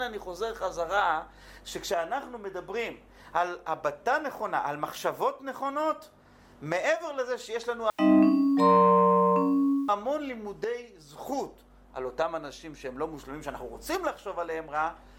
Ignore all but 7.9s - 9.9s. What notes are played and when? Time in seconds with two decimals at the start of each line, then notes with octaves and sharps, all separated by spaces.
7.98 G3 C4 D#4 D#5 E5
8.23 C#4
8.57 F#3 A#4 D5 A#5 C6
9.36 C#4